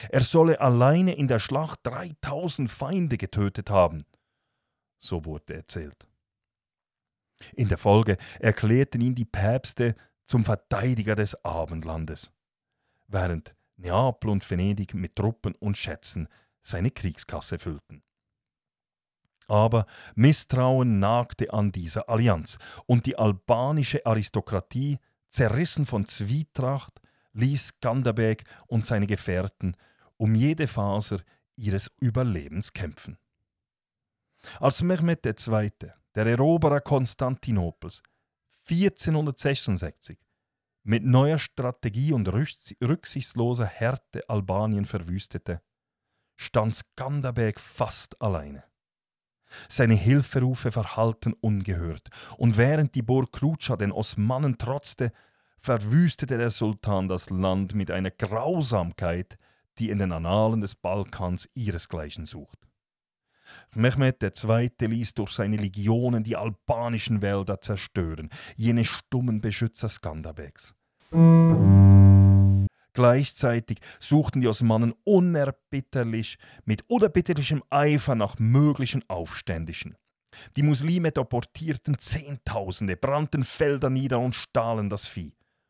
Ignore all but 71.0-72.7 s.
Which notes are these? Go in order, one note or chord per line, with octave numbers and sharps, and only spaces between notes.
E3
G2